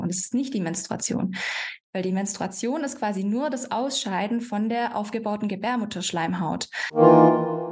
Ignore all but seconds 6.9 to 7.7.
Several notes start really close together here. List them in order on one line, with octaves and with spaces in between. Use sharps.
D#3 A#3 E3 F4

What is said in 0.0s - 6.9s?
und es ist nicht die Menstruation. Weil die Menstruation ist quasi nur das Ausscheiden von der aufgebauten Gebärmutterschleimhaut.